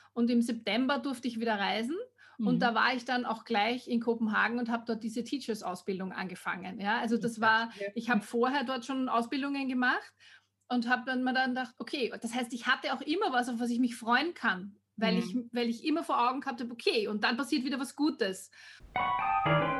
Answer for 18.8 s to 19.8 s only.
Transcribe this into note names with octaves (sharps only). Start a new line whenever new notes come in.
F#5 B5 C#6
G5 A5 D#6
D#3 E4 G#4 A#4 D5
C#4 B4 G5 C6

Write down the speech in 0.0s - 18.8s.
und im September durfte ich wieder reisen. Und mhm. da war ich dann auch gleich in Kopenhagen und habe dort diese Teachers-Ausbildung angefangen. Ja, also das war, ich habe vorher dort schon Ausbildungen gemacht und habe dann mal dann gedacht, okay, das heißt, ich hatte auch immer was, auf was ich mich freuen kann, weil, mhm. ich, weil ich immer vor Augen gehabt habe, okay, und dann passiert wieder was Gutes.